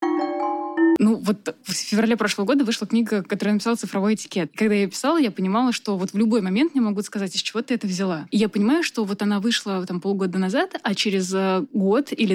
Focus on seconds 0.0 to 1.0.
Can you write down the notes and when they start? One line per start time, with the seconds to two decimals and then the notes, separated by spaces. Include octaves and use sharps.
0.02 D#4 F4 G5 C#6
0.17 D4 D5 G5
0.40 G#5 C6
0.77 E4